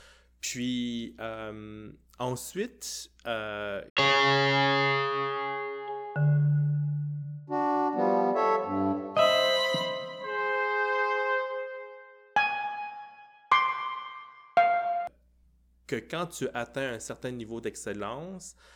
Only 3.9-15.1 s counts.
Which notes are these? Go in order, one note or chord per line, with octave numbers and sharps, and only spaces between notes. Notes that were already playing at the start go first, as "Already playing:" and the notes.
G#4 C#5
D3
D4 F#4
F3 G3 B3
A4 C#5 E5
G2
C5 D#5 E5 B5
G#4 C5
G#5
C6 D6
F5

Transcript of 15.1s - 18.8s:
que quand tu atteins un certain niveau d'excellence,